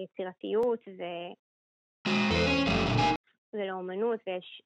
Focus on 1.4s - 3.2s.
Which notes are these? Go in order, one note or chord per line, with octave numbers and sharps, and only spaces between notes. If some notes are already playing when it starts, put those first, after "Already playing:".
G#3 F#4
E2 A4 C5
C#4
F#1 F3 G3 A3
A#2 D3 A3
D#4 A#4 G#5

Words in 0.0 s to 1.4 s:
ליצירתיות ו,